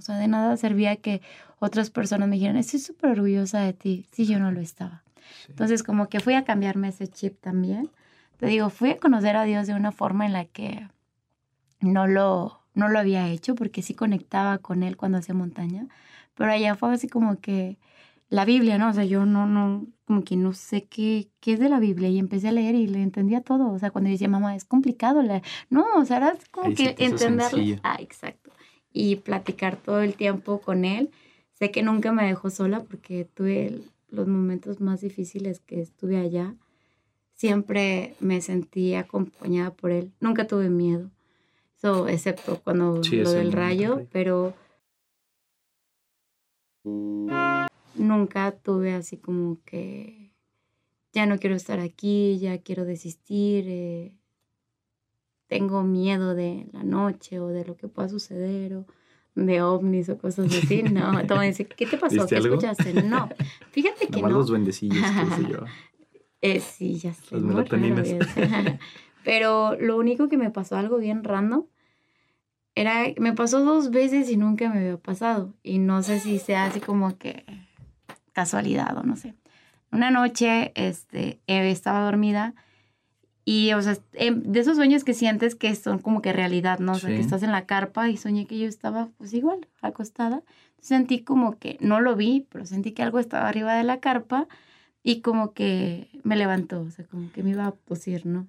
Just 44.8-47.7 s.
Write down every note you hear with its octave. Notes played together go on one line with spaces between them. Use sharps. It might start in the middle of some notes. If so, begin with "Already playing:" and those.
G#2
C#3 F4